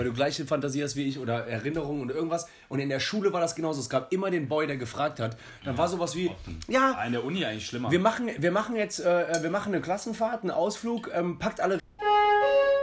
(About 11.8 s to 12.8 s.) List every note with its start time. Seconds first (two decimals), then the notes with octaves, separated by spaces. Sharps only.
12.01 G#4
12.42 C#5